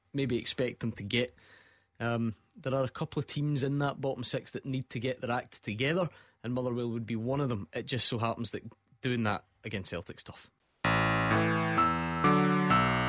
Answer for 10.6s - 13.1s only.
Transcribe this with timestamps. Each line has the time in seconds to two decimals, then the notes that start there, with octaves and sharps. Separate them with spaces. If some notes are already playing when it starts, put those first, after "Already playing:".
10.84 A1
11.31 A2 E3
11.77 E2 E6
12.24 D3 F#3 D6
12.70 B1 E6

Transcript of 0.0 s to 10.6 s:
maybe expect them to get. Um, there are a couple of teams in that bottom six that need to get their act together, and Motherwell would be one of them. It just so happens that doing that against Celtic's tough.